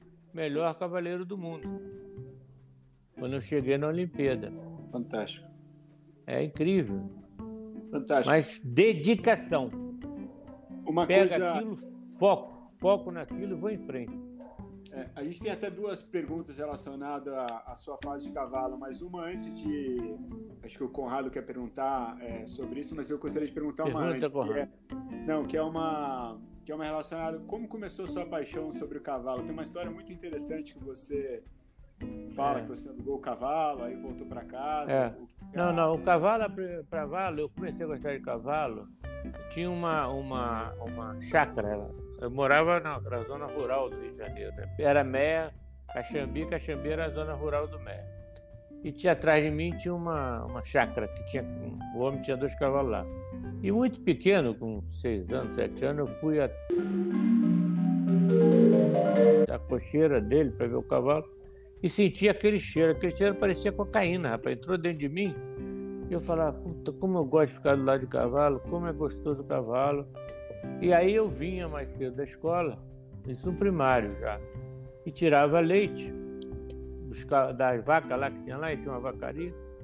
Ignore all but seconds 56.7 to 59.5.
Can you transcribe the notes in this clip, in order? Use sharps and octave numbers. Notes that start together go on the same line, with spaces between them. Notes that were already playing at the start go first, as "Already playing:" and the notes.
Already playing: F4
G3
A#3 D4
F3
G#3 C4
F3 G4
G4 A#4
A#3 D#4
G#4 C5
D#3 C5 D#5
D5 F5
G3 D4
A#4 D5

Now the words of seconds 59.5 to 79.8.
cocheira dele para ver o cavalo e senti aquele cheiro. Aquele cheiro parecia cocaína, rapaz. Entrou dentro de mim. E eu falava, como eu gosto de ficar do lado de cavalo, como é gostoso o cavalo. E aí eu vinha mais cedo da escola, isso no primário já e tirava leite das vacas lá que tinha lá, e tinha uma vacaria,